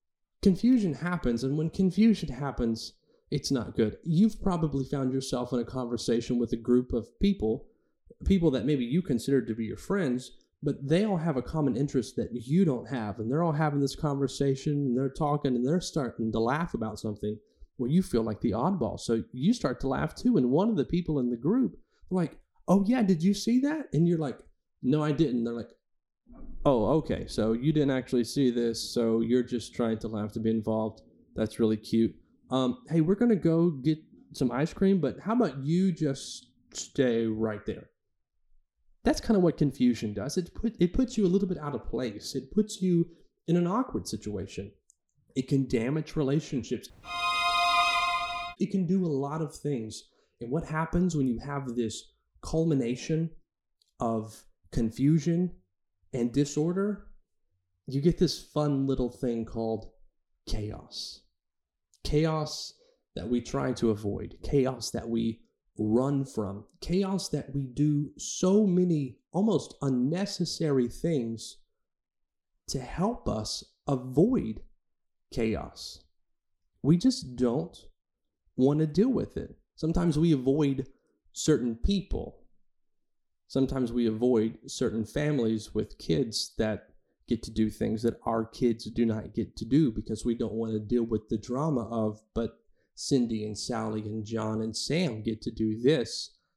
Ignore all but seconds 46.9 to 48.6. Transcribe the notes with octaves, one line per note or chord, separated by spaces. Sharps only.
F5 C6 D#6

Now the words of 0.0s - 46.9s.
Confusion happens, and when confusion happens, it's not good. You've probably found yourself in a conversation with a group of people, people that maybe you consider to be your friends, but they all have a common interest that you don't have. And they're all having this conversation and they're talking and they're starting to laugh about something where you feel like the oddball. So you start to laugh too. And one of the people in the group, like, oh, yeah, did you see that? And you're like, no, I didn't. They're like, oh, okay. So you didn't actually see this. So you're just trying to laugh to be involved. That's really cute. Um, hey, we're to go get some ice cream, but how about you just stay right there? That's kind of what confusion does. It put it puts you a little bit out of place. It puts you in an awkward situation. It can damage relationships.